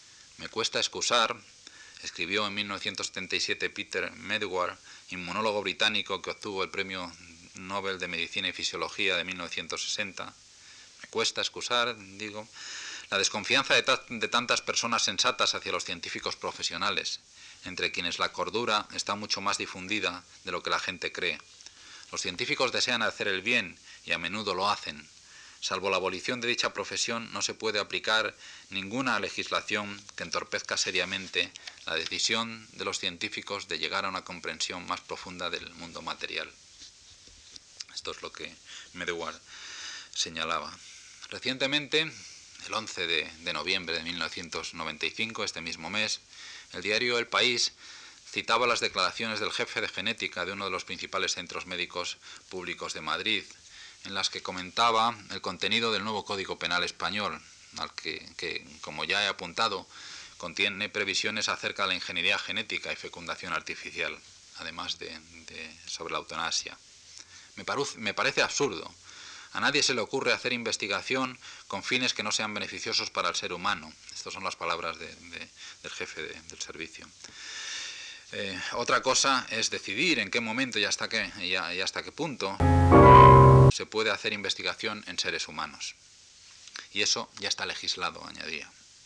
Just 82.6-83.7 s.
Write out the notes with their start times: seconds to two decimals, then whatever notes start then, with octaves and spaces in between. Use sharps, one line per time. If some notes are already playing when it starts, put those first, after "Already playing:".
Already playing: F2 C#3 G#5
82.91 C2 A#2 G3 A#3 C#4 C#6
83.03 B5
83.15 C6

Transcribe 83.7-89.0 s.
se puede hacer investigación en seres humanos. Y eso ya está legislado, añadía.